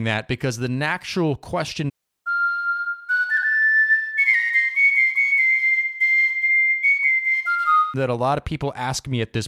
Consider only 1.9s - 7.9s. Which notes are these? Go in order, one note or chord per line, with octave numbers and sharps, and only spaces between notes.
F6
F#6
A6
F#6
A6
C#7
C7
A#6
C7
C#7
C7
C#7
C7
C7
C7
C#7
C7
C7
F6
F6
D#6